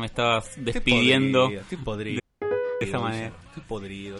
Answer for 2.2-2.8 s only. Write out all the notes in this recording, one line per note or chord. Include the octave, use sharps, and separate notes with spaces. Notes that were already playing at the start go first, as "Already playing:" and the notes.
G#4
B4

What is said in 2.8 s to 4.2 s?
de esa manera. Estoy podrido.